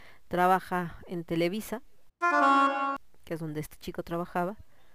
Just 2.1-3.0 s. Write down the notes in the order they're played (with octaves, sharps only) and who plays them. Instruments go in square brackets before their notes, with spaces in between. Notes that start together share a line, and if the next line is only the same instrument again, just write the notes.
[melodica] F4
D4
C#4